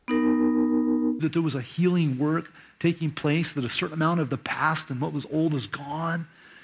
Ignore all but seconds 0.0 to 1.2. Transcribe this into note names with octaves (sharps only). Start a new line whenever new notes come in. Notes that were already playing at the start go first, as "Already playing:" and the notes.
B3 D#4 A#4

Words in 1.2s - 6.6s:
that there was a healing work taking place, that a certain amount of the past and what was old is gone,